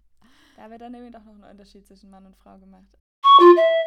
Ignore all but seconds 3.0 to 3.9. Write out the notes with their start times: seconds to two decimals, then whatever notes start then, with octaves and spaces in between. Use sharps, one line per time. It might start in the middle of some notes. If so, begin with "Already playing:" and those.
3.24 C#6
3.39 F4
3.56 E5